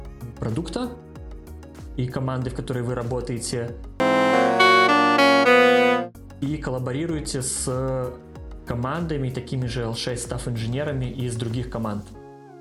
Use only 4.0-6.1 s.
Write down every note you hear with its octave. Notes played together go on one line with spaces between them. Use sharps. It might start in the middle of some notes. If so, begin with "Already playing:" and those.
Already playing: G#2 E3 C4
A#2 F#3
F#4
A#2 F#3 D4
C#4
A#2 F3 B3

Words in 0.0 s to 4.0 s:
продукта и команды, в которой вы работаете,